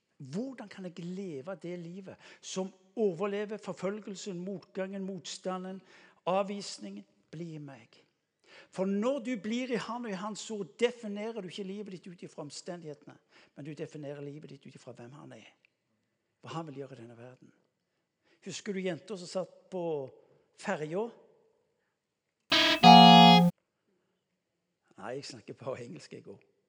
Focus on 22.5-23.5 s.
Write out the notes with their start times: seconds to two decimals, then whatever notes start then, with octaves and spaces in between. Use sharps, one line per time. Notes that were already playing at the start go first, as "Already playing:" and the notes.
22.52 D#4 E4
22.84 F3 A#3 G#4 F#5 G#5